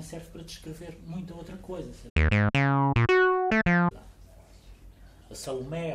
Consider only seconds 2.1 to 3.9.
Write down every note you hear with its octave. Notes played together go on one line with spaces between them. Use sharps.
D#2
G#2
C#3
A#2
F#4
A3
F3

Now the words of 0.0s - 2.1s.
serve para descrever muita outra coisa, sei